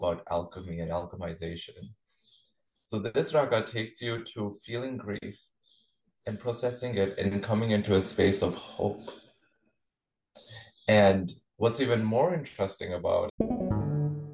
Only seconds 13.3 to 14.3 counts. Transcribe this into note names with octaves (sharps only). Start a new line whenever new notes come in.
A3
B3
F#3
G#2
D3